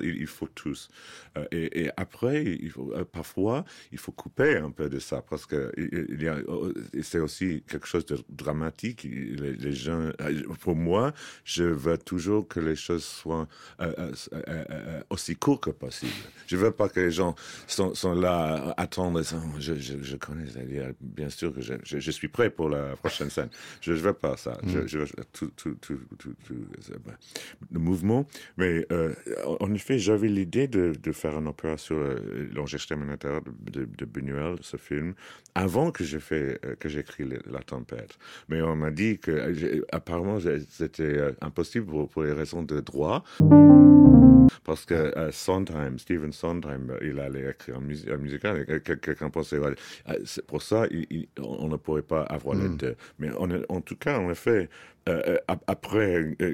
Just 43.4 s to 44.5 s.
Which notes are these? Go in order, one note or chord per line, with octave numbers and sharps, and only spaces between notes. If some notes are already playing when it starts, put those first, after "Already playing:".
Already playing: G2 D#3
D4
C4
D2 C3 D#3 C4
A#3
C4